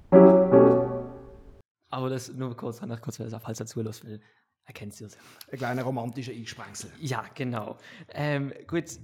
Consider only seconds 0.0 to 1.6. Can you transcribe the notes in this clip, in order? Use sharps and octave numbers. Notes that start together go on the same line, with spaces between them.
F#3 C#4 E4 G4
B2 A3 C#4 G4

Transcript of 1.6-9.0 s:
Aber das nur kurz, ich kurz falls dazu los, weil er kennt sie ja sehr. Ein kleiner romantischer Einsprengsel. Ja, genau. Ähm, gut,